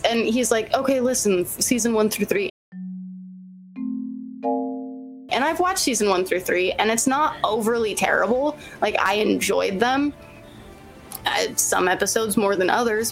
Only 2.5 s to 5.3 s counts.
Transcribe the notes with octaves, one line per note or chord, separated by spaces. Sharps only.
F#3
A3 C4
C4 A#4 D5 F5 G#5